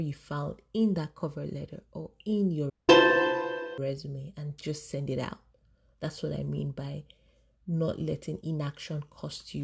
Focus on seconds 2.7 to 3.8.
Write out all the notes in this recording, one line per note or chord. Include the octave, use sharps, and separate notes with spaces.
B4 C5 A5 C6